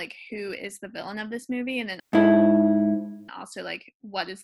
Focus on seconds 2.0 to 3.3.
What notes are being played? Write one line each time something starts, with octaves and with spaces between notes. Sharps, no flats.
G#2 E4